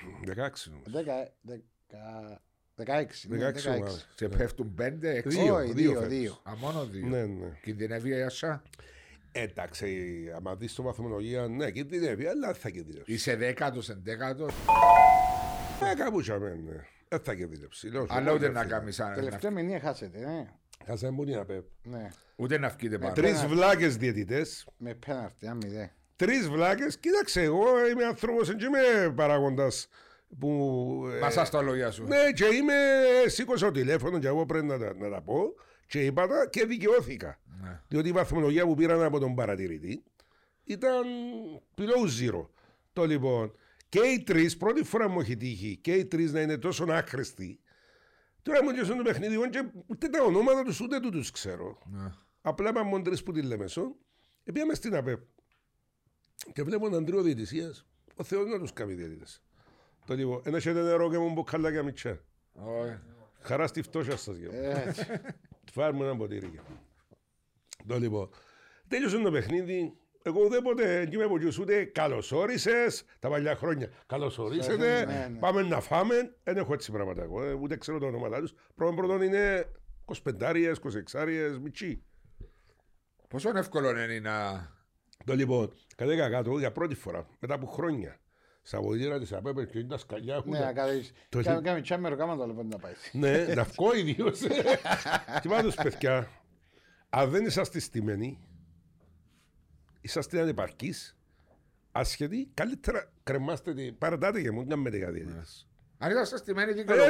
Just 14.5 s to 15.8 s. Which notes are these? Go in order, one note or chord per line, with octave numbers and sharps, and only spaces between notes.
A5
B5
F5
A5
F#5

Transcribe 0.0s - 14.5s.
Δεκάξι όμως. Δέκα, ε, δεκα, δεκαέξι. ναι, Δεκαέξι ομάδες. Σε πέφτουν πέντε, έξι. Δύο, Όχι, δύο δύο, φέτος. δύο. Α, μόνο δύο. Ναι, ναι. Κινδυνεύει η Ασά. Εντάξει, άμα δεις το βαθμολογία, ναι, κινδυνεύει, αλλά δεν θα κινδυνεύσει. Είσαι δέκατος, εντέκατος.